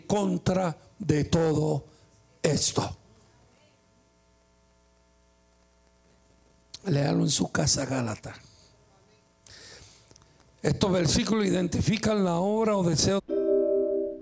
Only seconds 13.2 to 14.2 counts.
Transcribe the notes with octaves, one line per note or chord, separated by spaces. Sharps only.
C4 E4 G4 D5 D#5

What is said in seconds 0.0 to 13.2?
contra de todo esto. Léalo en su casa, Gálata. Estos versículos identifican la obra o deseo